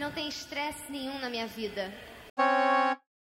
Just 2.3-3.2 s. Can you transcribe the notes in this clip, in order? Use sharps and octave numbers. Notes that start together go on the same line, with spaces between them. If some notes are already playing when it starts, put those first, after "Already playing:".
C4 C#4 C#5